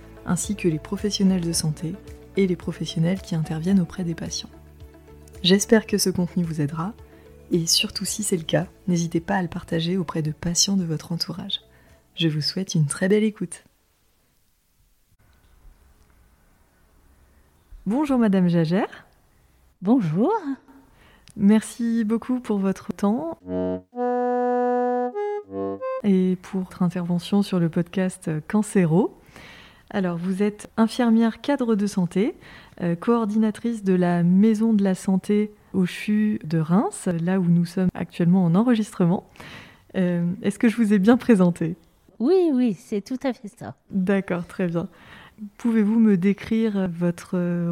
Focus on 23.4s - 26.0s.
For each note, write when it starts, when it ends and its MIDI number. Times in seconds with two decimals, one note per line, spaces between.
23.43 23.74 42
23.95 25.06 59
25.15 25.37 68
25.45 25.74 43
25.81 25.97 72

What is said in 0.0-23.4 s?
ainsi que les professionnels de santé et les professionnels qui interviennent auprès des patients. J'espère que ce contenu vous aidera, et surtout si c'est le cas, n'hésitez pas à le partager auprès de patients de votre entourage. Je vous souhaite une très belle écoute. Bonjour Madame Jagère. Bonjour. Merci beaucoup pour votre temps